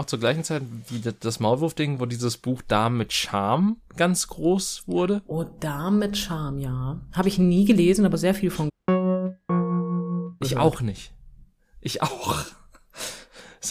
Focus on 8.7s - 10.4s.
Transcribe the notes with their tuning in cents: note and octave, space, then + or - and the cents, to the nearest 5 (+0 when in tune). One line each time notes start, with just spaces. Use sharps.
F#3 +0 C#5 +0
F3 +0 A#4 +10 C#6 +0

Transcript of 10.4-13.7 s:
gehört. Ich auch nicht. Ich auch. Das